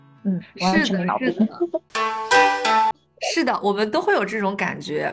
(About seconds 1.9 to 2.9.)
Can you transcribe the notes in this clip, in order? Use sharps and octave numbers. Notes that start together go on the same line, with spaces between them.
A3
D4 G4 B4
A3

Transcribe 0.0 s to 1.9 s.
嗯，是的，是的，